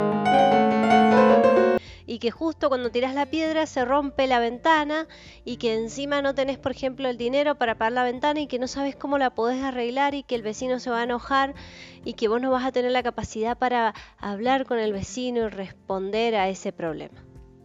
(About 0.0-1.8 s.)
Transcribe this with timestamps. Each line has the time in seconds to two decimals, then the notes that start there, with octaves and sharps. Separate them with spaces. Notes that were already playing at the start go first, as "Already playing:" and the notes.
Already playing: D#3 G#3 F5
0.12 G#3
0.25 F#5
0.32 C#4 G5
0.39 F#5
0.52 A3 F#5
0.71 A3
0.83 F5
0.90 A3 F#5
1.11 A3 B4
1.17 C5
1.30 A#3 C#5
1.44 C5
1.50 A#3
1.56 F#4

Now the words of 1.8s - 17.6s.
y que justo cuando tiras la piedra se rompe la ventana y que encima no tenés, por ejemplo, el dinero para pagar la ventana y que no sabes cómo la podés arreglar y que el vecino se va a enojar y que vos no vas a tener la capacidad para hablar con el vecino y responder a ese problema.